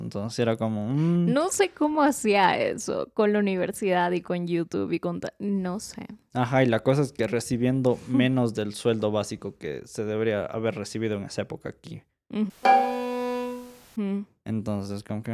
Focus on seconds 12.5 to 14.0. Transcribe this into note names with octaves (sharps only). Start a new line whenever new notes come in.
B3 C#5 G5